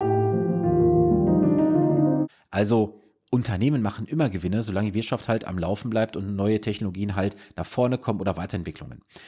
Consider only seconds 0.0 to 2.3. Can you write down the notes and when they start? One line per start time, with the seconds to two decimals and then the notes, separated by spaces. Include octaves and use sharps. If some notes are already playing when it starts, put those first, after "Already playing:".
0.01 A2 G4
0.17 A2
0.32 F3
0.48 F3
0.63 D#2 F4
0.80 D#2
0.96 D#2
1.11 G3
1.27 F3 D#4
1.43 D3 D4
1.58 D3 D#4
1.74 D3 F4
1.82 D#4
1.89 D3 D4
1.97 D#4
2.06 C4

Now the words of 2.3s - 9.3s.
Also, Unternehmen machen immer Gewinne, solange die Wirtschaft halt am Laufen bleibt und neue Technologien halt nach vorne kommen oder Weiterentwicklungen.